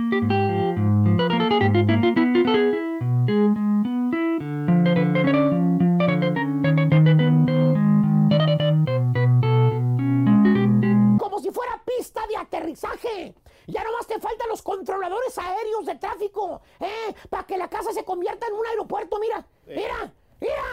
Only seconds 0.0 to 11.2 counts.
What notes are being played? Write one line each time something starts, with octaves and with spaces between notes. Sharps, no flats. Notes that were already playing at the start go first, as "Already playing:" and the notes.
Already playing: A#3
G4
G#2
G4
F3
G#2
F3
B4
A#3 A#4
A4
G#4
G#2 G4
F4
A#3 E4
F4
B3 E4
F4
B3 A4
G#4
E4
B2
G#3 G#4
G#3
B3
E4
D3
F3
C5
D3 B4
C5
C#4 C#5
D5
F3
F3
D5
D3 C#5
C5
C#4 A#4
D#3 C#5
C#5
D#3 C5
B4
B3 B4
D#3 C5
G#3
D#3
D#3 D5
D#5
D5
D#3 D5
B2 C5
B2 B4
B2 A4
B2
C#4
G#3
F#4
B2 G4
G#3 G4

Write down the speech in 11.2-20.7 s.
Como si fuera pista de aterrizaje. Ya nomás te faltan los controladores aéreos de tráfico, ¿eh? Para que la casa se convierta en un aeropuerto, mira, mira, mira.